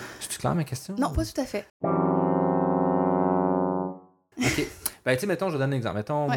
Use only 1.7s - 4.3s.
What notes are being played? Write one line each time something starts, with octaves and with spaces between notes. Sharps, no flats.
F#2 E3 G3 C4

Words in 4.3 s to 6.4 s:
OK. Ben, tu sais, mettons, je donne un exemple. Mettons, Ouais.